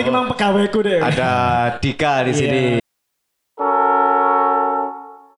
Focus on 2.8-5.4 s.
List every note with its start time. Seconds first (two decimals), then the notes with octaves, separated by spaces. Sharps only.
3.59 C#4 F#4 A4 A#4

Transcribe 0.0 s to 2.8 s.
iki memang pegawaiku deh. Ada Dika di sini.